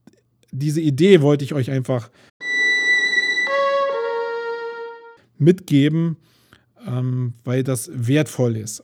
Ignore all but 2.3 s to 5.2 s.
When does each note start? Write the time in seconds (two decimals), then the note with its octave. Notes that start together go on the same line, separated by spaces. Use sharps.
2.45 B6
3.49 C#5
3.93 A#4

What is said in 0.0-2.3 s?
diese Idee wollte ich euch einfach